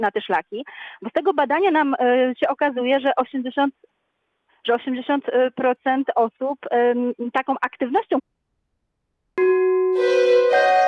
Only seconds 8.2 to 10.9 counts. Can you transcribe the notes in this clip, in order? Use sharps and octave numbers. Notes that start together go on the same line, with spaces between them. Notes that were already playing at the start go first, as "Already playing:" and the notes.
F#4
B4 C5
C#5 D#5 F#5 G6